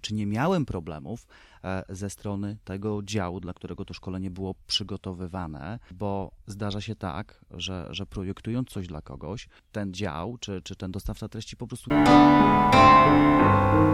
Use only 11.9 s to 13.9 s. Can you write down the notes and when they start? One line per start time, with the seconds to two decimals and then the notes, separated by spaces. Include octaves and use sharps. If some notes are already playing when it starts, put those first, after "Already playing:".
Already playing: D2 D3
12.06 B3 D4
12.39 G#3
12.72 D2 C4
13.05 D3
13.40 G1
13.72 D#3